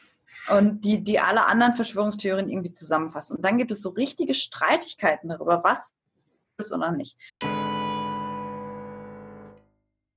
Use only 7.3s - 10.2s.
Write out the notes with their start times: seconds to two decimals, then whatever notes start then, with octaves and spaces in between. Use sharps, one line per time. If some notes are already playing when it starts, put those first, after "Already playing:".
7.42 G#1 D3 G#3 B4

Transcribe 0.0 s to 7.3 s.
Und die, die alle anderen Verschwörungstheorien irgendwie zusammenfasst. Und dann gibt es so richtige Streitigkeiten darüber, was ist oder nicht.